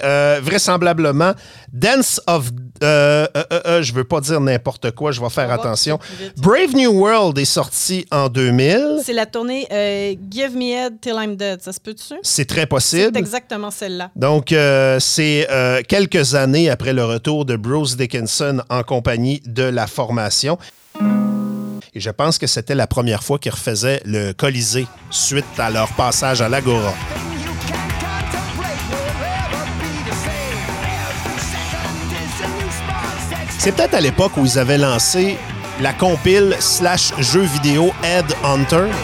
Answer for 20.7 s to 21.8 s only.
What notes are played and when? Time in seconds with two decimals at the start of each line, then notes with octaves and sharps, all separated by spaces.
20.95 D#4
21.00 G#3
21.04 C3
21.09 B3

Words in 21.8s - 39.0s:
Et je pense que c'était la première fois qu'ils refaisaient le Colisée suite à leur passage à l'Agora. C'est peut-être à l'époque où ils avaient lancé la compile slash jeu vidéo Head Hunter.